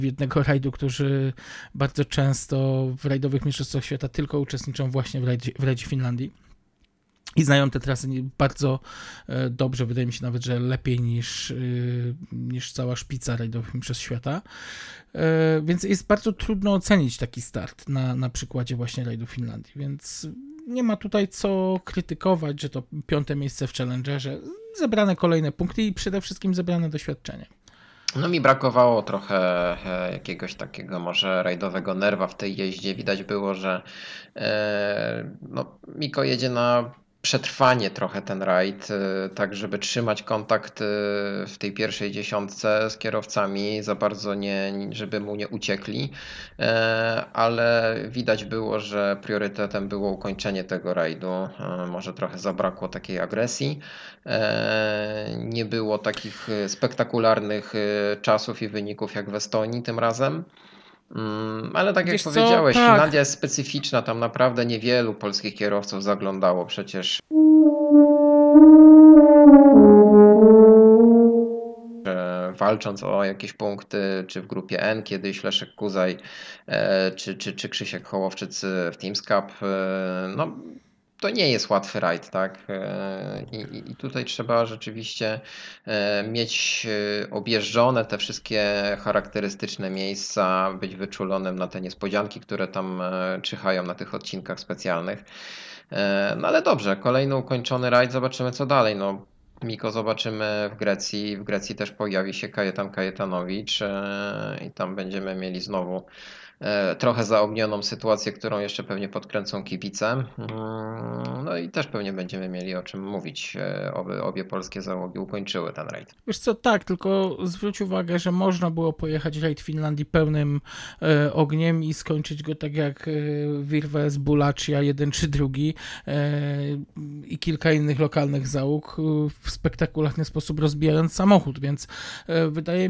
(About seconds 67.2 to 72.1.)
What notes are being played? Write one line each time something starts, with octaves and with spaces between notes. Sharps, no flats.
D#4
D4
D4
D#4
D4
C#4
G#3
G#3
A3
A#3